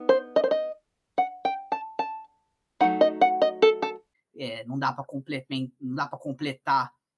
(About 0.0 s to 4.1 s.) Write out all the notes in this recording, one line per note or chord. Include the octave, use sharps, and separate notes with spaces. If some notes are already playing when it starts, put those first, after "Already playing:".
Already playing: B3 D#4
C5
D#5
C5
D#5
F#5
G5
A5
A5
F#3 A3 D#4 F#5
D#5
F#5
D#5
A4
A4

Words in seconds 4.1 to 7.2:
é, não dá para não dá para completar